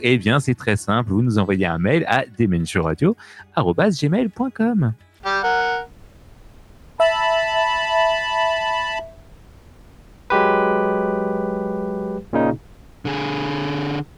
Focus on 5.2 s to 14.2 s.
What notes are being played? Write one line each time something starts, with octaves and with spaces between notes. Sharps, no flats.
G3 G4
A#4 F#5
E5 A5 B5
F#3 G#3 G4 B4
A#2 C#3 D#4
D3 G#4